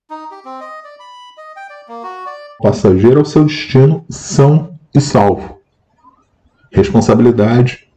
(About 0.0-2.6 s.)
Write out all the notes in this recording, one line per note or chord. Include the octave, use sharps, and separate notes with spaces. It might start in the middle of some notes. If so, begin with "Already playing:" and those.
D#4
G4
C4
D#5
D5
B5
D#5
G5
D5
A#3
F#4
D5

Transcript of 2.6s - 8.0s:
passageiro ao seu destino são e salvo. Responsabilidade